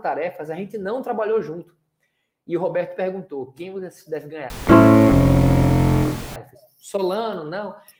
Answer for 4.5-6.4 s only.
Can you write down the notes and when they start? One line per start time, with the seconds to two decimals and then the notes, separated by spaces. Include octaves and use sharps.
4.69 A2 C#4 E4 C5
5.11 F1